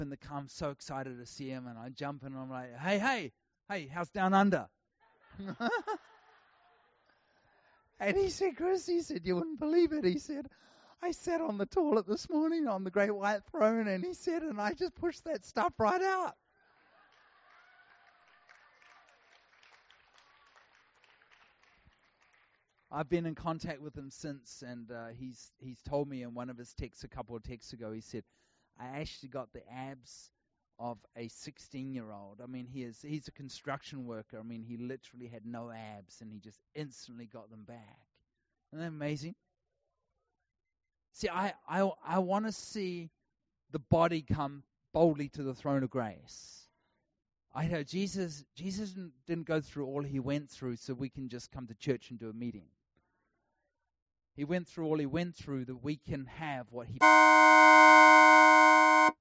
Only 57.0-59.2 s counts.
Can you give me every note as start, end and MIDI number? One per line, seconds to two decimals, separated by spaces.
57.02 59.08 63
57.02 59.08 78
57.02 59.08 84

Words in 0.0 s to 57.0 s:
in the car. I'm so excited to see him and I jump in and I'm like, hey, hey, hey, how's down under? and he said, Chris, he said, you wouldn't believe it. He said, I sat on the toilet this morning on the great white throne and he said, and I just pushed that stuff right out. I've been in contact with him since, and uh, he's he's told me in one of his texts a couple of texts ago. He said, "I actually got the abs of a 16-year-old. I mean, he is he's a construction worker. I mean, he literally had no abs, and he just instantly got them back. Isn't that amazing? See, I I I want to see the body come boldly to the throne of grace. I know Jesus Jesus didn't go through all he went through so we can just come to church and do a meeting. He went through all he went through that we can have what he